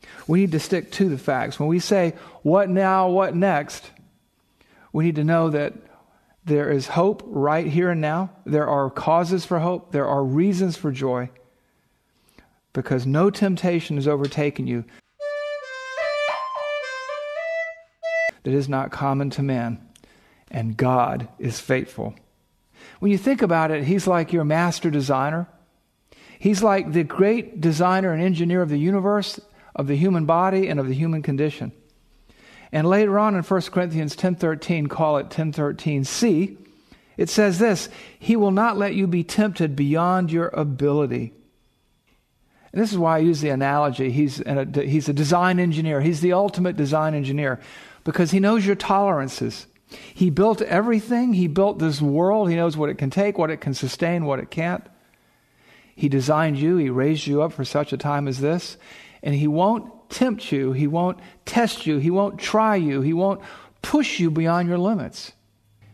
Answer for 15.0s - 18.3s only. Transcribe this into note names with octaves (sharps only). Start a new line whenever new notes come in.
D5
C5
E5
D5
C6
D5
C5
D5
E5
E5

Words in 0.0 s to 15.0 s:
We need to stick to the facts. When we say, what now, what next, we need to know that there is hope right here and now. There are causes for hope. There are reasons for joy. Because no temptation has overtaken you